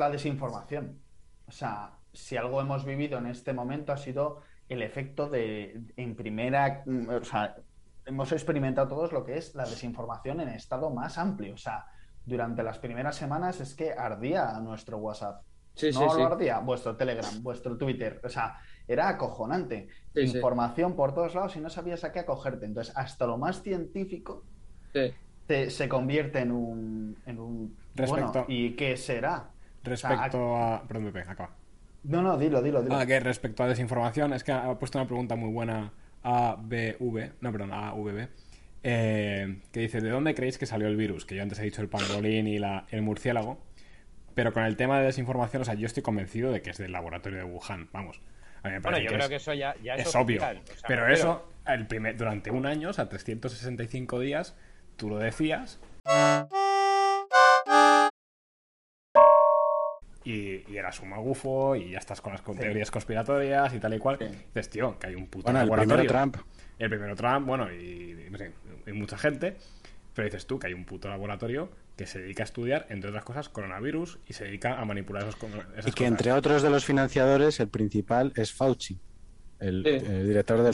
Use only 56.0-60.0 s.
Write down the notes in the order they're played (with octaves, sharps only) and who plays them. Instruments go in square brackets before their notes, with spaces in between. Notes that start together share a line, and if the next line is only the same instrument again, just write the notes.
[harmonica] D3 C#5 E5
G4
C5 D5 F#5
D4 G#4 G5
[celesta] D5 D#5 A#5 C6 C#6